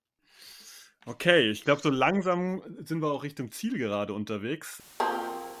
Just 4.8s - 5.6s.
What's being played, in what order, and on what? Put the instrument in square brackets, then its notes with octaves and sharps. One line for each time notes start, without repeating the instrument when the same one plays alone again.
[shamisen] F3 A#3 C4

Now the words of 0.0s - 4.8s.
Okay, ich glaube, so langsam sind wir auch Richtung Ziel gerade unterwegs.